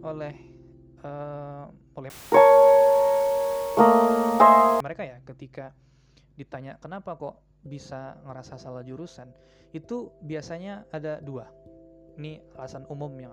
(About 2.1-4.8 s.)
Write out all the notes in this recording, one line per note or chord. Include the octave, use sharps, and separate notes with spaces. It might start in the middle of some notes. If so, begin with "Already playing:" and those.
A#4 C#5 A5
A3 A#3 D#5
C5 D#5 E5 G#5